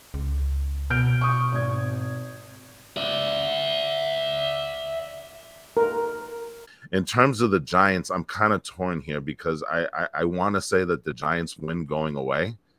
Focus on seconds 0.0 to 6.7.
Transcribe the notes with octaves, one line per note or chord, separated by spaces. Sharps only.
C#2
B2 F6 G6 D7
C#6 D#6
G#1 G#6
D5 E5
A#4